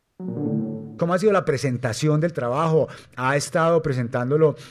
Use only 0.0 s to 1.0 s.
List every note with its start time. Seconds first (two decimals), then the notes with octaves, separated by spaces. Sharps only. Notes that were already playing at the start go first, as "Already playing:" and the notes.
0.20 F#3
0.28 A#2
0.37 D3
0.45 A2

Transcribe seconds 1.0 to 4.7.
¿Cómo ha sido la presentación del trabajo? ¿Ha estado presentándolo